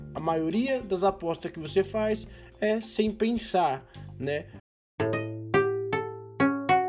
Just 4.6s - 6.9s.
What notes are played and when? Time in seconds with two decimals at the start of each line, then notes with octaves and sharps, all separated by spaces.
5.00 A2
5.13 D#5
5.54 G4
5.93 A4
6.40 C#4
6.69 F#4